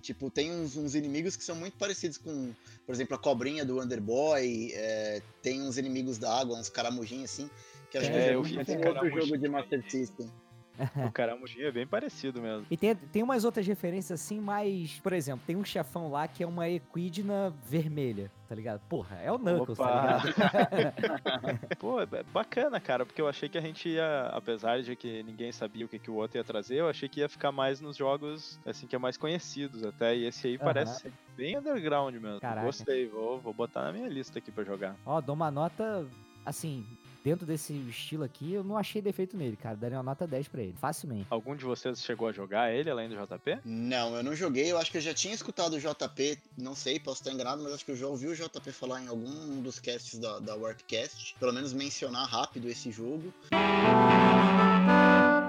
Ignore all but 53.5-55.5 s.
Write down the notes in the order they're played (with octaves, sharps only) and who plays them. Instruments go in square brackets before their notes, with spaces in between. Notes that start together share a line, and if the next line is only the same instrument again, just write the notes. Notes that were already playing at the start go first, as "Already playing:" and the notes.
[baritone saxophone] G3 [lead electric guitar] E4 G#4
[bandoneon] B2 A3
[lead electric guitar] F#2
[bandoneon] A4
[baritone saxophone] B3 [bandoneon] D4